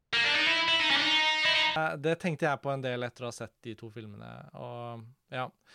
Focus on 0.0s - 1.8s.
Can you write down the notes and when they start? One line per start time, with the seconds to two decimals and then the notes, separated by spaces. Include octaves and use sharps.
0.14 A#3
0.24 D4
0.35 D#4
0.47 E4
0.68 E4
0.80 D#4
0.91 C#4
0.97 D4
1.02 D#4
1.45 E4
1.53 D#4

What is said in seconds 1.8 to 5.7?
det, tenkte jeg på en del etter å ha sett de to filmene. Og ja.